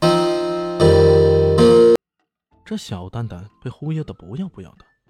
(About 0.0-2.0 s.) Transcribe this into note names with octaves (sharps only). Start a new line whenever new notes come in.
F3 C4 D#4
F2 D#3 G3
A#2 F3 A#3 F4